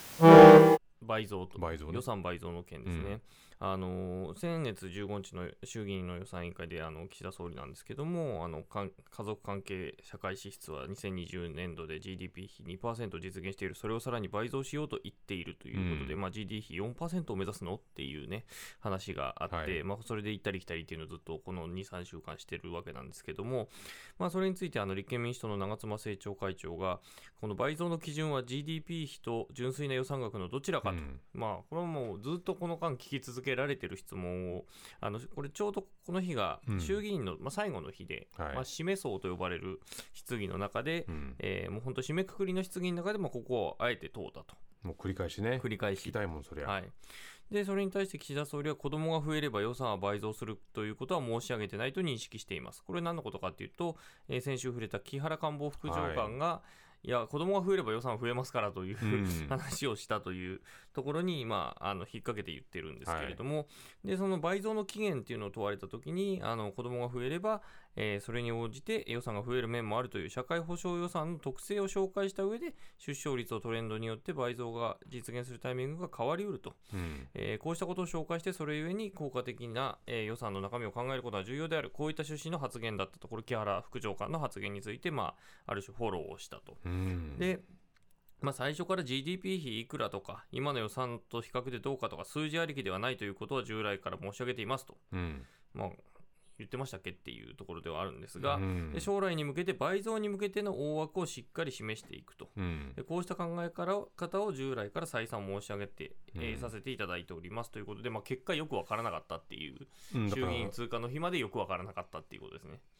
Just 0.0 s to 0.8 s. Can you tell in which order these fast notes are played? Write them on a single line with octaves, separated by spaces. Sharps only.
E3 G3 D#3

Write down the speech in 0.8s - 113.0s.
倍増と倍増ね。予算倍増の件ですね、あのー先月15日の衆議院の予算委員会であの岸田総理なんですけどもあの家 族関係社会支出は2020年度で GDP 比2%実現している。それをさらに倍増しようと言っているということで、うん。まあ、GDP 比4%を目指すのっていうね 話があって、はい。まあ、それで行ったり来たりっていうのをずっとこの2、3週間してるわけなんですけども、まあ、それについてあの立憲民主党の長妻政調会長が、この倍増の基準は GDP 比と純粋な予算額のどちらかと、うんまあ、これはもうずっとこの間聞き続けられてる質問を、あのこれちょうどこの日がうん衆議院の、まあ、最後の日で、はいまあ、締め層と呼ばれる質疑の中で、うんえーもう本当、締めくくりの質疑の中でもここをあえて通ったと。もう繰り返しね。繰り返し聞きたいもん、そりゃ。はい、でそれに対して岸田総理は子どもが増えれば予算は倍増するということは申し上げてないと認識しています。これ何のことかというと、えー先週触れた木原官房副長官が、い、や、子どもが増えれば予算増えますからという、うん 話をしたというところに、まあ、あの引っ掛けて言ってるんですけれども、でその倍増の期限っていうのを問われたときに、あの子どもが増えれば、えーそれに応じて予算が増える面もあるという社会保障予算の特性を紹介した上で、出生率をトレンドによって倍増が実現するタイミングが変わりうると。うん。えーこうしたことを紹介して、それゆえに効果的な、えー予算の中身を考えることが重要である、こういった趣旨の発言だったところ、木原副長官の発言について、まあ、ある種フォローをしたと。うん。で、まあ、最初から GDP 比いくらとか、今の予算と比較でどうかとか、数字ありきではないということは従来から申し上げていますと。うん。まあ言ってましたっけっていうところではあるんですが、うんで将来に向けて倍増に向けての大枠をしっかり示していくと。うん。でこうした考えから方を従来から再三申し上げて、えーうんさせていただいておりますということで、まあ、結果よくわからなかったっていう、衆議院通過の日までよくわからなかったっていうことですね。